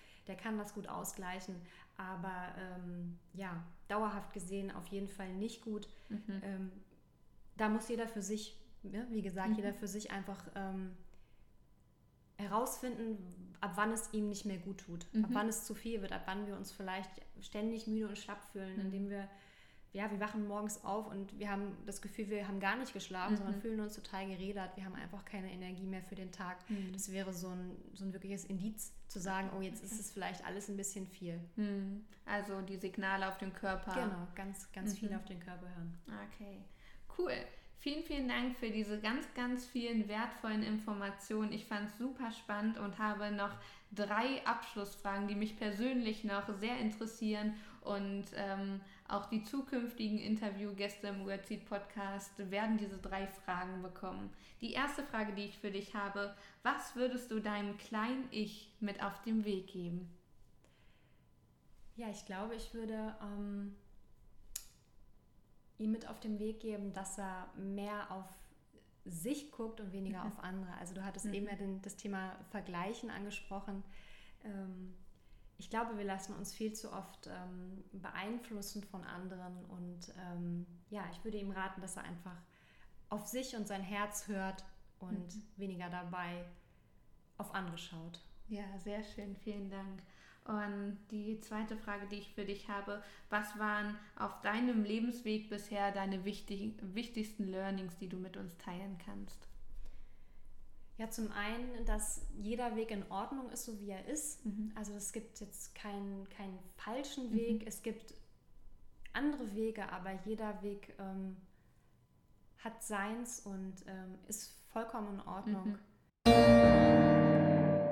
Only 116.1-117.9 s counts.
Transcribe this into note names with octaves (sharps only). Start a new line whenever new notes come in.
A#1 A#3 D5
G2 D#3